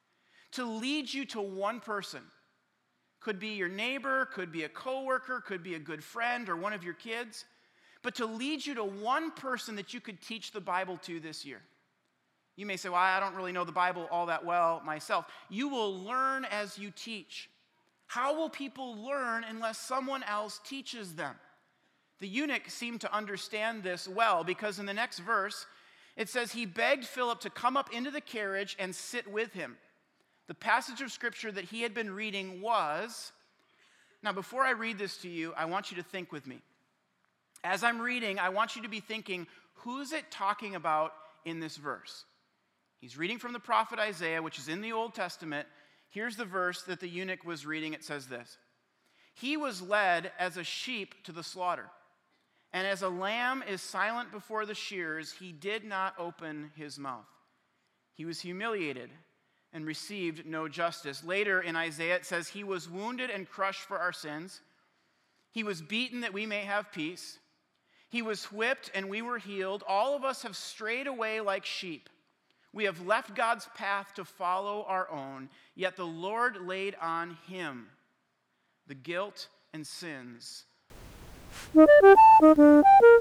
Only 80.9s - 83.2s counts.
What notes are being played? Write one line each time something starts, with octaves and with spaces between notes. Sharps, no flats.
D#4
D5
G4
A5
D#4
D4
G5
A#4